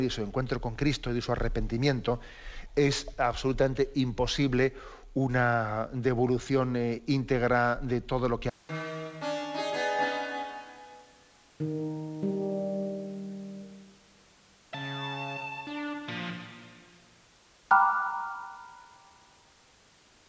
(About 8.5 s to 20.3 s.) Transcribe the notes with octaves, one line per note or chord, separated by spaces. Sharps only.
D#3
C#4 D4
D#4 G#4
B3 D#4 G#4
B3 C#4 D#4
D#3
G3
C#3 A5
D4
A#2 F3
G5 A#5 B5 D6 F6 F#6